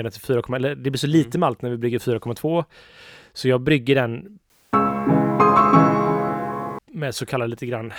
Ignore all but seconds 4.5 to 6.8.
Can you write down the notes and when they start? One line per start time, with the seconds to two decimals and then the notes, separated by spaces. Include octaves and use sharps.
4.73 C#2 C#6 E6
5.07 C#3 E3 G#3
5.39 C#2 C6 D#6
5.56 C#6 E6
5.73 C#3 E3 G#3 C#6 E6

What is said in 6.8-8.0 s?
med så kallad lite grann